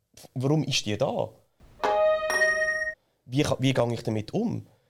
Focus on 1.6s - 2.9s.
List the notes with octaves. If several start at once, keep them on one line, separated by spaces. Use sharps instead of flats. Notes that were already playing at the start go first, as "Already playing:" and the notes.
G#3 G#4 C5 D#5
F#3 G3 A#6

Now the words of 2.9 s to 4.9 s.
Wie, wie gehe ich damit um?